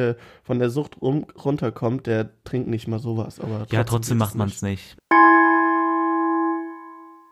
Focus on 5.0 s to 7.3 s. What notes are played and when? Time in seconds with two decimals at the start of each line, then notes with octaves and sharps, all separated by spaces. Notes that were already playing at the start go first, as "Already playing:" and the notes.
5.11 E4 G#5 C6 G#6 A6 C#7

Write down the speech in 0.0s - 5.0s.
äh, von der Sucht rum, runterkommt, der trinkt nicht mal sowas. Aber ja, trotzdem macht man es nicht.